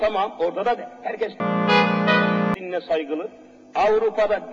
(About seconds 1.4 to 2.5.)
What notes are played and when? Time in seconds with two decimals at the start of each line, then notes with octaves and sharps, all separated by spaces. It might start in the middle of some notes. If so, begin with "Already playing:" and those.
Already playing: A#2 F3 G#3 D4
1.67 G#4 B4
2.06 B4 D#5